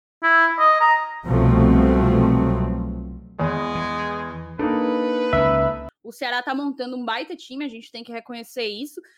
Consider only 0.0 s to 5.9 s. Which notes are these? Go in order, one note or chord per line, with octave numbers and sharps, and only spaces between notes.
E4
D#5
A#5
C2 B2 F3 F#3 A3 C4
E2 G#3
E3
A#3 D4 D#4 A4 B4
C#2 C#4 E5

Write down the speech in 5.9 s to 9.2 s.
O Ceará tá montando um baita time, a gente tem que reconhecer isso.